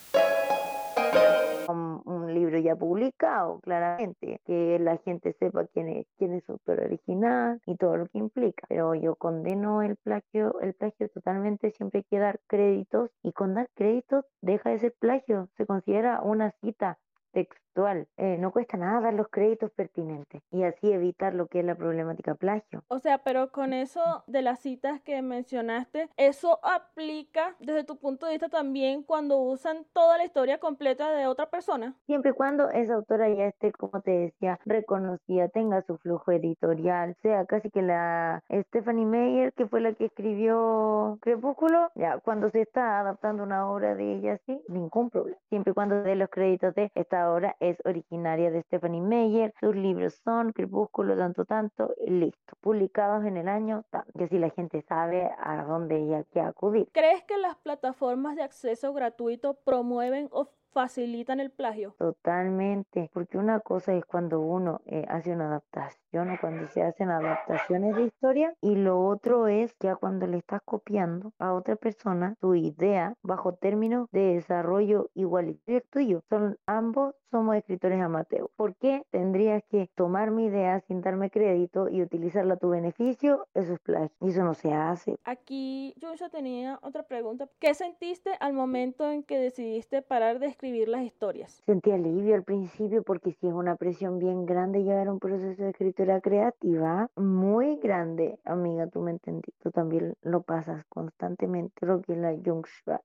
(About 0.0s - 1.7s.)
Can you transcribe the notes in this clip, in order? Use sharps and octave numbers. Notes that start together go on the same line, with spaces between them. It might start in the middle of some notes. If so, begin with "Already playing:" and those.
C#5 E5 G#5
G#5
A#3 D#5 G5 G#5
D#4 A#4 C5 D#5